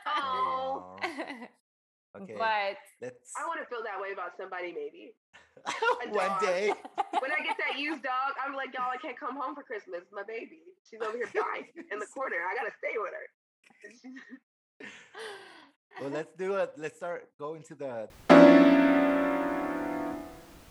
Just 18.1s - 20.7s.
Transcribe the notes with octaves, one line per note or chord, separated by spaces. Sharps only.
F3 F#3 B3 C#4 D4 E4